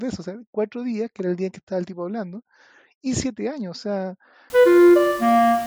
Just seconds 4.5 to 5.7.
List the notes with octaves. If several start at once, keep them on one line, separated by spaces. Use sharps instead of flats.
B4
F4
D5
A#3